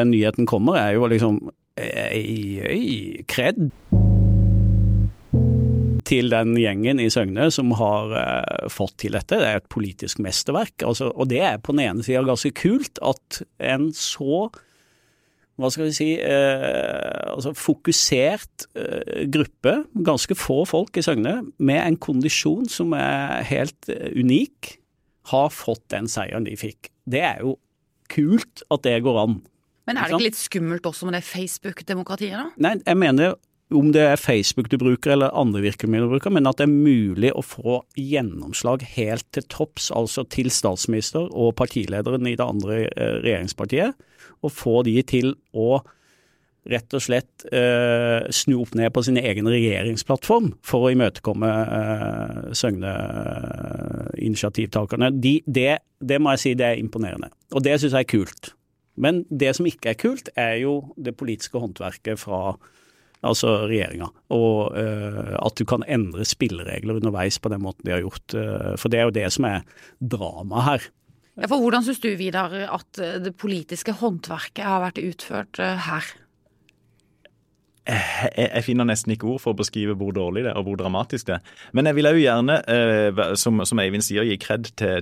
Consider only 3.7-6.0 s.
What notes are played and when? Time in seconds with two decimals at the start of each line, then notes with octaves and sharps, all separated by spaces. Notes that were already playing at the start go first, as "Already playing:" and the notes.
3.92 G#1 G#2 F#3
5.32 E2 B2 A3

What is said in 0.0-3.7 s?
den nyheten kommer, er jo liksom kred